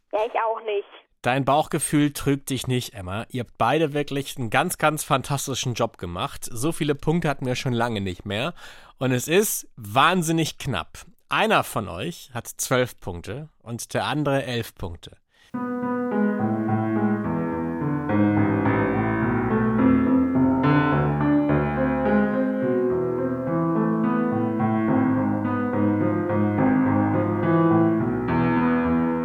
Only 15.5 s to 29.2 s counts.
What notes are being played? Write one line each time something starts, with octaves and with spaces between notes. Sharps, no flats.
B3
B3
G#3
A2
A2
G#3
E2
E2
D3
G#2
A1
A1
A2
B1
A3
F2
F2
F1
D3
D2
D4
D2
C4
G#3
C4
B2
E2
C4
E3
A3
B3
A2
A2
G#1
G#2
B3
G#2
F3
G#2
G#1
G#2
F3
E3
A2
B1
E2
B3
E2